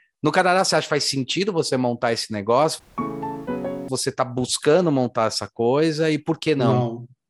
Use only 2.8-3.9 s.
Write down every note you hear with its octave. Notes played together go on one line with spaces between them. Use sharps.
C#3 E3 A3 C#6
A5
C#3 F#3 B3 B4
C#5